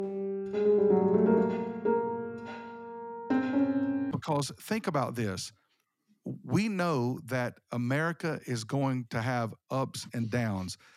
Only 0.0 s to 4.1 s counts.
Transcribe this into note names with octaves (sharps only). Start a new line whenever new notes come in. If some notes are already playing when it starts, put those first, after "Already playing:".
Already playing: G3
G#3
G#3
G3
F#3
G#3
A3
A#3
A#3
A#3
C4
C#4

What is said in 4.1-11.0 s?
because think about this. We know that America is going to have ups and downs.